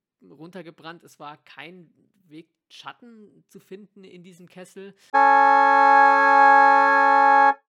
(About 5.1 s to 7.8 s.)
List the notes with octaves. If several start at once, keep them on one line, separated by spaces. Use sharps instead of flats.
C#4 A4 G#5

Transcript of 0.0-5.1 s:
runtergebrannt, es war kein Weg Schatten zu finden in diesem Kessel